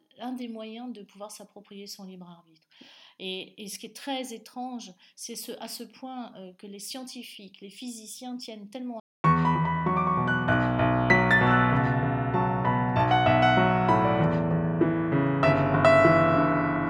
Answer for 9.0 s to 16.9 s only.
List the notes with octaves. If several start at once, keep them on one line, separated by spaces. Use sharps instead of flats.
E2 C#6
B5
E2
B5
F#3 C#6
D6
C#6
B2
F#6
B1 F#6
B1
F#3 B6
A6
B2
E6
F#6
C#2
C#2
F#3 A5
B2 B5
B1 A5
F#5
B1 E5
F#5
F#3
A2 B5
D5
E2
E2
E3
C#3
G1 E5
G1
E5
E3
G2